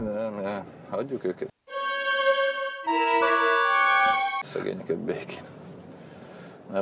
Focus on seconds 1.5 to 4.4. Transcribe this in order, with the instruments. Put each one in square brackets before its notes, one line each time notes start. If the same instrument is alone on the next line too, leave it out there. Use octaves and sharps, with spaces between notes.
[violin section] C#5 G6
[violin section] E4 A#4 [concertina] A#5
[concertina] C#5 D6 F#6
[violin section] G5 C#6 C#7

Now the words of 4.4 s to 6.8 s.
szegényeket békén. Ne